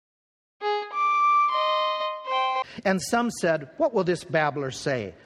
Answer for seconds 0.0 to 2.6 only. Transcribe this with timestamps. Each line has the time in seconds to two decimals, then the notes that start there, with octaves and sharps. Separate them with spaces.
0.62 G#4
0.93 D6
1.51 D#5 C6
2.26 C5 G5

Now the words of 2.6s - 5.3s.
and some said, What will this babbler say?